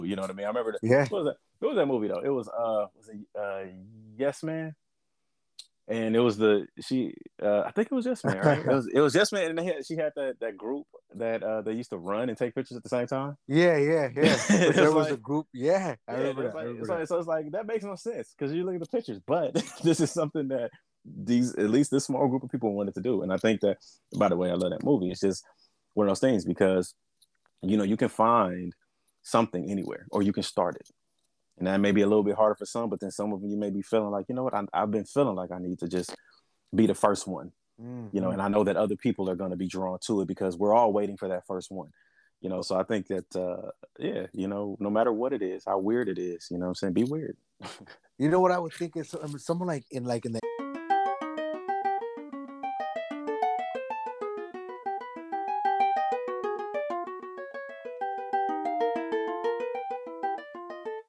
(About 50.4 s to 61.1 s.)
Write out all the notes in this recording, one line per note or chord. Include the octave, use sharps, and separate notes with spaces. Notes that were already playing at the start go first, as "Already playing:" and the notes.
A#4
C#4
E4
G4
C#5
D#4
D#5
F#4
G4
G4
A#4
D4
C#4
C#4
G5
D#5
E5
D4
A4
F#5
E5
C5
A5
B4
G#4
F4
F#4
B4
G4
B4
E4
G4
G#5
G4
G5
D#5
B4
F#4
G#4
G#4
D5
F4
F#4
F#4
C#5
C#5
E5
B4
G4
B4
G4
D#4
F5
A#4
E4
A4
F4
A#4
B4
G5
B4
E4
G4
D5
F4
D#5
A4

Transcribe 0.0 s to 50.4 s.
You know what I mean? I remember. The, yeah. What was that? What was that movie though? It was uh was it uh Yes Man and it was the she uh, I think it was Yes Man, right? it was it was Yes Man, and they had, she had that that group that uh, they used to run and take pictures at the same time. Yeah, yeah, yeah. there was like, a group. Yeah, I yeah, remember, that. Like, I remember so, that. so, it's like that makes no sense because you look at the pictures, but this is something that these at least this small group of people wanted to do, and I think that by the way, I love that movie. It's just one of those things because you know you can find something anywhere or you can start it and that may be a little bit harder for some but then some of them you may be feeling like you know what I, have been feeling like i need to just be the first one mm-hmm. you know and i know that other people are going to be drawn to it because we're all waiting for that first one you know so i think that uh yeah you know no matter what it is how weird it is you know i'm saying be weird you know what i would think is I mean, someone like in like in the